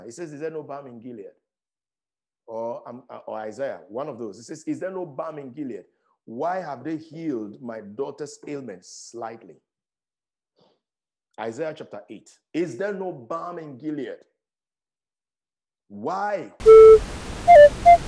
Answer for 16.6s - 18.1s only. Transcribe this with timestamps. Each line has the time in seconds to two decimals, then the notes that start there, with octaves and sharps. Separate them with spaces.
16.66 A4
17.48 F5
17.56 D5
17.86 F5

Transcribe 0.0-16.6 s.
He says, Is there no balm in Gilead? Or, um, uh, or Isaiah, one of those. He says, Is there no balm in Gilead? Why have they healed my daughter's ailment slightly? Isaiah chapter 8. Is there no balm in Gilead? Why?